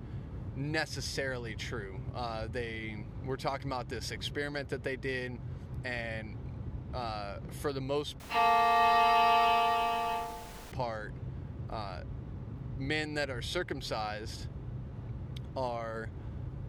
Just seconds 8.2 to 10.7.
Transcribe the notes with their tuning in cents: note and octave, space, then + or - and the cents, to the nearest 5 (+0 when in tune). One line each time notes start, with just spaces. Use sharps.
A#3 +0 A4 -10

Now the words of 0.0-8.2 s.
necessarily true. Uh, they were talking about this experiment that they did, and uh, for the most